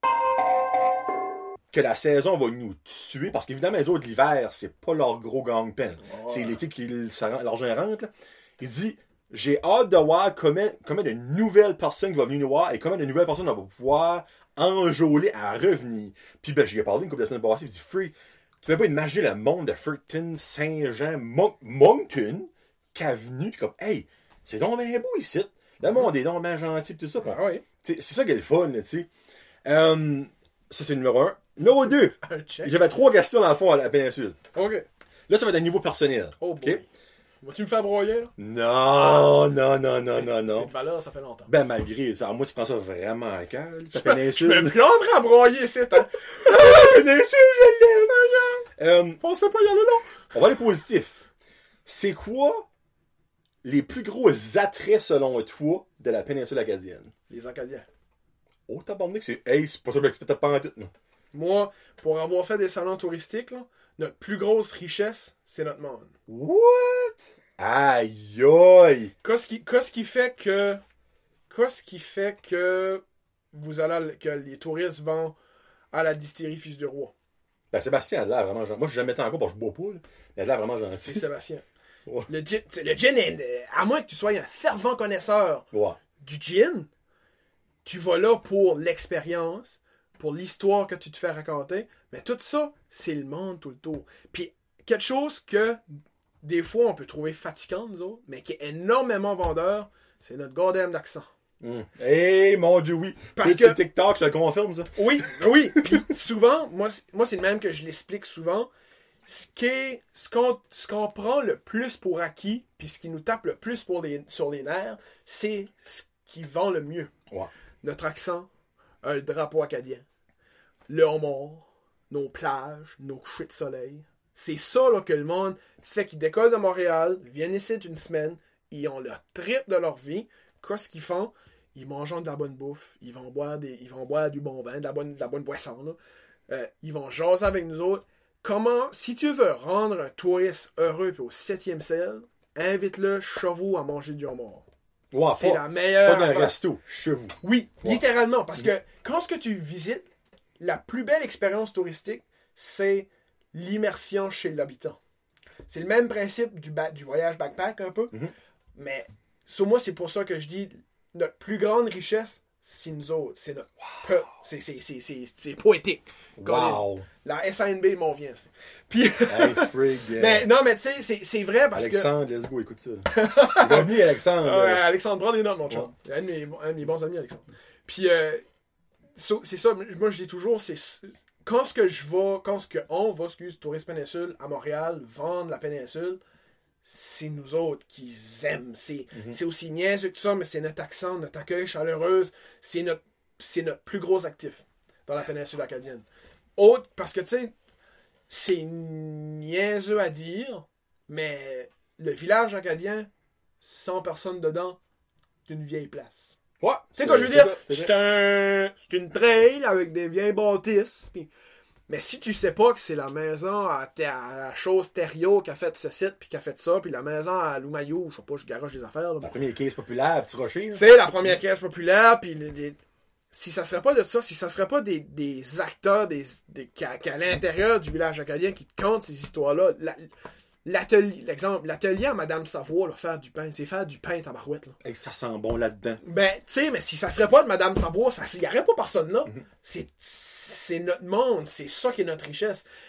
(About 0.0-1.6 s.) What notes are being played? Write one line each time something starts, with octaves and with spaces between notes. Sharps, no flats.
C5 A#5
F#5
F#5
G4